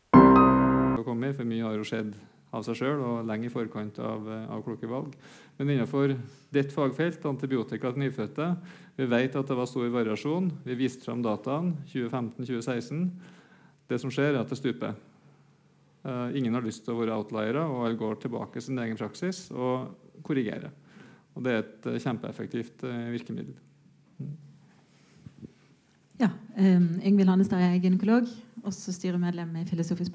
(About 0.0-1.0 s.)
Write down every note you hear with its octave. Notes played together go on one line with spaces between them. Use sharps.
C2 C3 G3 C4 C6
D#6